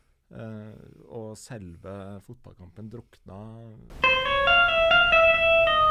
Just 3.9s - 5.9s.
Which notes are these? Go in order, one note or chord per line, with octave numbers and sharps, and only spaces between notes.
C5
C#5
F5
E5
F5
E5
E5
D#5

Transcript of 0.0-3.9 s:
Eh, og selve fotballkampen drukna